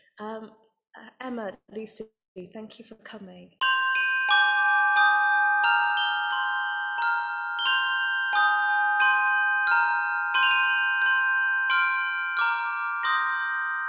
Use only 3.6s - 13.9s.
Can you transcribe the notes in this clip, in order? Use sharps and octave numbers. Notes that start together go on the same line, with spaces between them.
C6 G6 F7
D#7
G#5 D6 G6
G#5 D#6 G6
A#5 F6 F7
G7
C6 G6
A#5 F6
G7
C6 G6 F7
G#5 D#6 G6
C6 G6 D#7
A#5 F6
C6 G6 D#7
F7
D#7
C6 G6
C6 F6 D7
A#5 D6 F6
C6 D#6 G6 A#6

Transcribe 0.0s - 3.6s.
Um, Emma, Lucy, Thank you for coming.